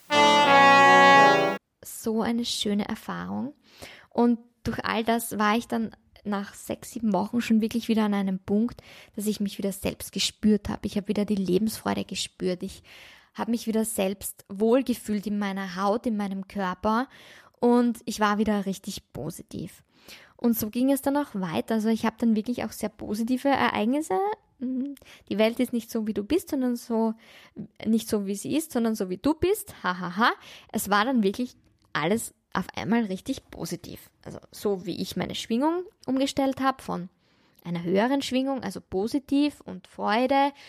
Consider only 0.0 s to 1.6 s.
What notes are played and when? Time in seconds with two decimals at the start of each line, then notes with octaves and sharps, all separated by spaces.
0.10 A2 F3 D4
0.44 B2 F#3 C#4
0.79 B2 F#3
1.13 C#3 E3 G3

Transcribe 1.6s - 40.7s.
so eine schöne Erfahrung. Und durch all das war ich dann nach sechs, sieben Wochen schon wirklich wieder an einem Punkt, dass ich mich wieder selbst gespürt habe. Ich habe wieder die Lebensfreude gespürt. Ich habe mich wieder selbst wohlgefühlt in meiner Haut, in meinem Körper und ich war wieder richtig positiv. Und so ging es dann auch weiter. Also ich habe dann wirklich auch sehr positive Ereignisse. Mhm. Die Welt ist nicht so, wie du bist, sondern so, nicht so, wie sie ist, sondern so, wie du bist. Hahaha. Ha, ha. Es war dann wirklich alles auf einmal richtig positiv. Also so, wie ich meine Schwingung umgestellt habe von einer höheren Schwingung, also positiv und Freude,